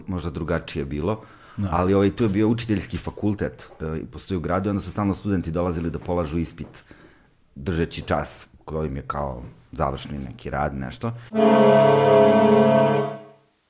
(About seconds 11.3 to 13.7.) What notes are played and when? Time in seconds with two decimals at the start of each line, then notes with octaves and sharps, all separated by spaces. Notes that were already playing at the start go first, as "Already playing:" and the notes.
11.33 G#2 C#3 A3